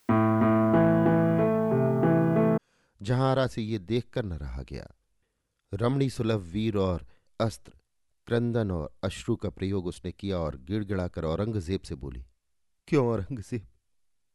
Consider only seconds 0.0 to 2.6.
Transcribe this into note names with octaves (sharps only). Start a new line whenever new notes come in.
A2
A2
E3
E3
A3
C3
E3
A3